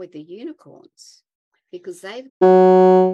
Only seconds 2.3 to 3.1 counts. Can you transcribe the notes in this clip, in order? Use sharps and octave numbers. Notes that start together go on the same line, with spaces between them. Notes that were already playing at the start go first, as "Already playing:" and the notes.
F#3